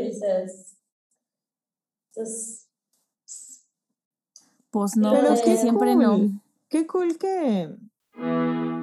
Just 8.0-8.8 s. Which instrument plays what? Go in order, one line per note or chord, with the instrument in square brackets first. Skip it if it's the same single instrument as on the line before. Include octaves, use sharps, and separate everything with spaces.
[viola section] E3 B3 G#4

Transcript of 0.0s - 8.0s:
y dices. Pues, Pues no, Pero es que qué siempre cool. no. Qué cool que,